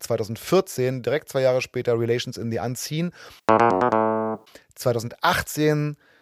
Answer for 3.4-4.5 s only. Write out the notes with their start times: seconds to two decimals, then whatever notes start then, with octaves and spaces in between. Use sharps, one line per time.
3.49 A2
3.60 A#2
3.70 F#2
3.81 B2
3.92 A2